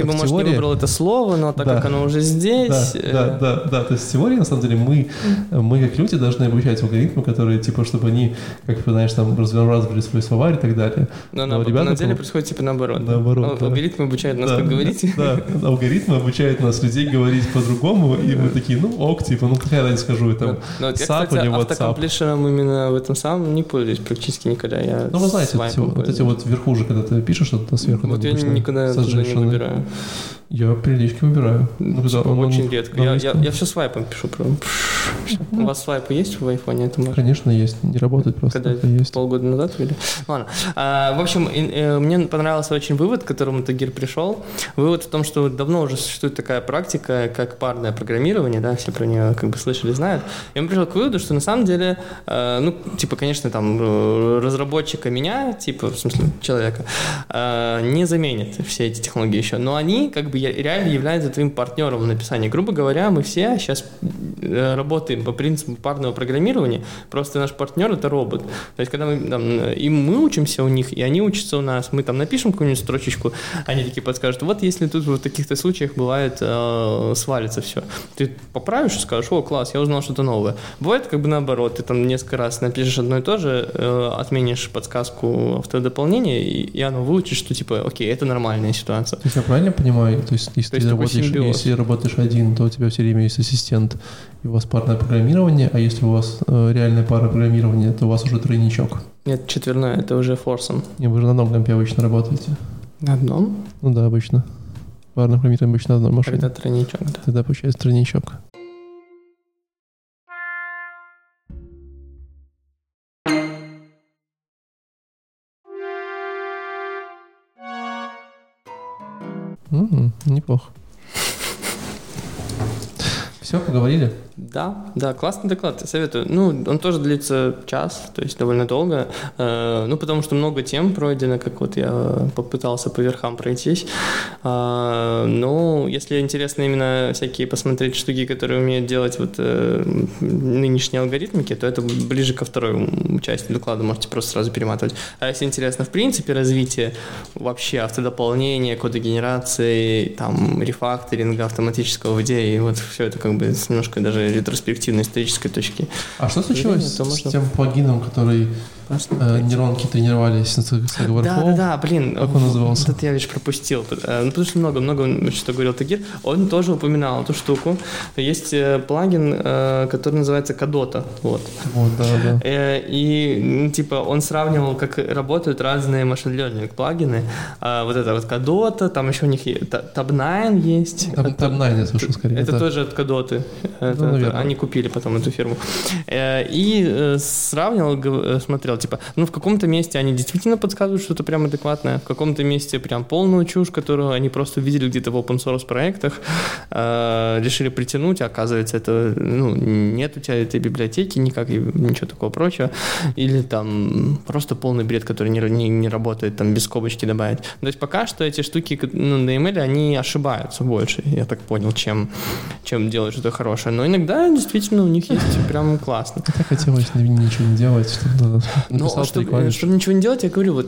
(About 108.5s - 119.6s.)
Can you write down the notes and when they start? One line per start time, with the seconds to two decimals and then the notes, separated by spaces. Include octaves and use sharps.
108.54 F4
110.30 F4
111.50 C#2
113.26 D#3 D#4 C7
115.67 F4 G4
117.58 A#3 C#5 F#5
118.66 A2 B4 A#5
119.00 D3 G#3
119.21 E3 G3 A#3 C#4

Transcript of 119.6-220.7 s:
М, неплохо. Все, поговорили? Да, да, классный доклад, советую. Ну, он тоже длится час, то есть довольно долго. Э, Ну, потому что много тем пройдено, как вот я попытался по верхам пройтись. А, Ну, если интересно именно всякие посмотреть штуки, которые умеют делать вот э, нынешние алгоритмики, то это ближе ко второй части доклада, можете просто сразу перематывать. А если интересно, в принципе, развитие вообще автодополнения, кодогенерации, там, рефакторинга автоматического в идее, вот все это как бы с немножко даже ретроспективной исторической точки. А что случилось то с можно- тем плагином, который э, нейронки тренировались с с Да, да, да, блин. Как он назывался? Вот это я, видишь, пропустил. Э, Ну, потому что много-много, что говорил Тагир. Он тоже упоминал эту штуку. Есть э, плагин, э, который называется Кадота. Вот. Вот, да, да. И, ну, типа, он сравнивал, как работают разные машин learning плагины. Вот это вот Кадота, там еще у них е- Та- Tab9 есть. Nine я слышал скорее. это тоже от Кадоты. Ну, они купили потом эту фирму. И сравнивал, смотрел, типа, ну, в каком-то месте они действительно подсказывают что-то прям адекватное, в каком-то месте прям полную чушь, которую они просто увидели где-то в open source проектах, э, решили притянуть, а оказывается, это, ну, нет у тебя этой библиотеки никак, и ничего такого прочего. Или там просто полный бред, который не, не, не работает, там без скобочки добавить. То есть пока что эти штуки ну, на email, они ошибаются больше, я так понял, чем чем делать что-то хорошее. Но иногда действительно у них есть прям классно. Я хотелось ничего не делать, чтобы ну, чтобы, чтобы ничего не делать, я говорю, вот